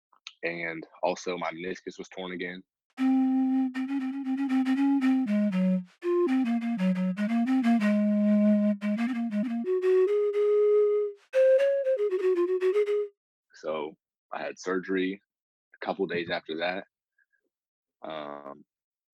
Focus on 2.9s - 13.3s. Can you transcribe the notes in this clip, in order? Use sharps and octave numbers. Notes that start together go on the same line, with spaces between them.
C4
C4
C#4
C4
C#4
C4
C#4
C4
C4
C#4
C4
G#3
F#3
F4
C4
A#3
A#3
F#3
F#3
G#3
A#3
C4
A#3
G#3
G#3
A#3
C4
A#3
G#3
C4
A#3
F#4
F#4
G#4
G#4
C5
C#5
C5
G#4
F#4
G#4
F#4
F4
F#4
F#4
G#4
G#4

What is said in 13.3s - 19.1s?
So I had surgery a couple days after that. Um,